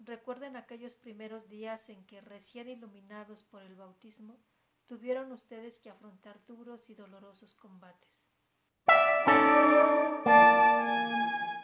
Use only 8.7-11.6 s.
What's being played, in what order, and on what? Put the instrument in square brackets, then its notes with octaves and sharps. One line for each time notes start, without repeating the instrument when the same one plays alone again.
[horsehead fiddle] D5 [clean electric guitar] E5
[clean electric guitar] C#4 A4 [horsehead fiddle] D#4 D5
[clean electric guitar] A#3 [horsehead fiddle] D5 A5
[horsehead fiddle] G#5